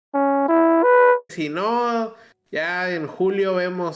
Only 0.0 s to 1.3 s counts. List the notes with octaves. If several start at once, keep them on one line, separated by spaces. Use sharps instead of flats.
C#4
E4
B4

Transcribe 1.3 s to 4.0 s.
si no, ya en julio vemos